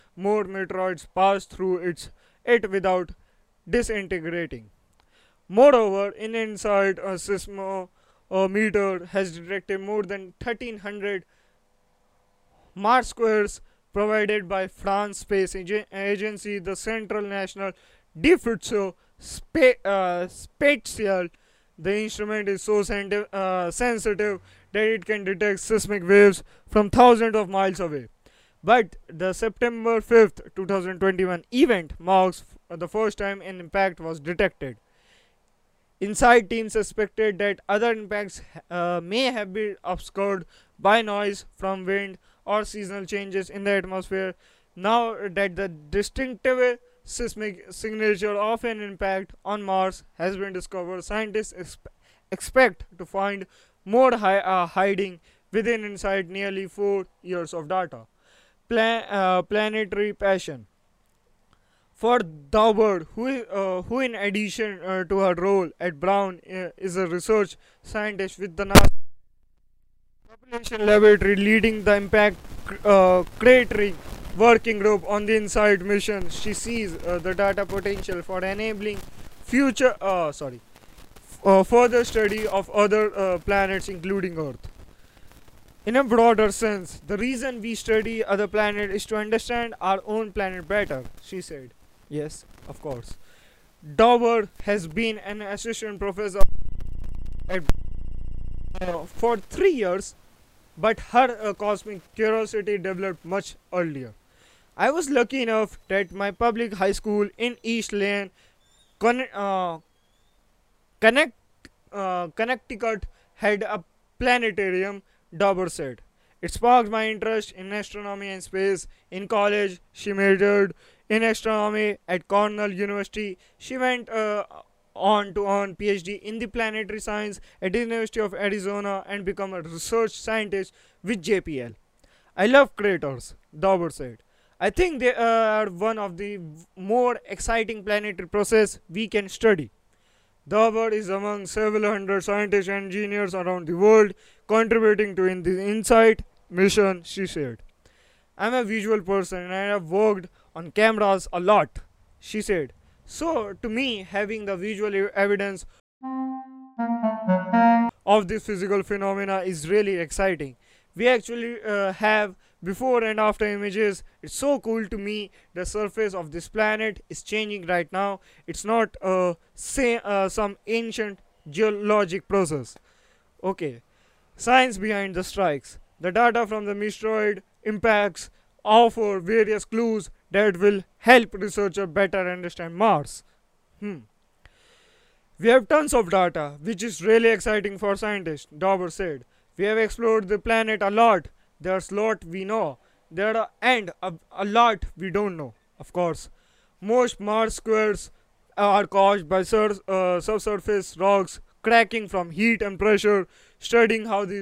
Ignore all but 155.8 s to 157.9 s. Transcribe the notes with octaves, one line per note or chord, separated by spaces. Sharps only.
C4
A#3
A3
F#3
A#3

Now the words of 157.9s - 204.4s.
of this physical phenomena is really exciting. We actually uh, have before and after images. It's so cool to me. The surface of this planet is changing right now. It's not uh, say, uh, some ancient geologic process. Okay, science behind the strikes. The data from the meteoroid impacts offer various clues that will help researchers better understand Mars. Hmm. We have tons of data, which is really exciting for scientists, Daubar said. We have explored the planet a lot. There's a lot we know. There are and a, a lot we don't know, of course. Most marsquakes are caused by sur- uh, subsurface rocks cracking from heat and pressure, studying how the